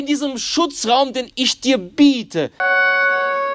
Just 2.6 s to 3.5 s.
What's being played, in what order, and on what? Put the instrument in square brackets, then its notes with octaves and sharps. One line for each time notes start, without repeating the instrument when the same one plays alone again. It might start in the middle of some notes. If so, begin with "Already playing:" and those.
Already playing: [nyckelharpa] C#5 [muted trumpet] F#5